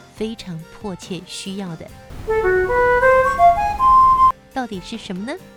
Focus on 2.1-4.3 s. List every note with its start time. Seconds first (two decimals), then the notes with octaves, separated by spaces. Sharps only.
2.28 A4
2.43 F#4
2.68 B4
3.01 C5
3.25 C#6
3.38 F5
3.56 G#5
3.79 C6
4.16 C6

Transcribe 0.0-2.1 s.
非常迫切需要的，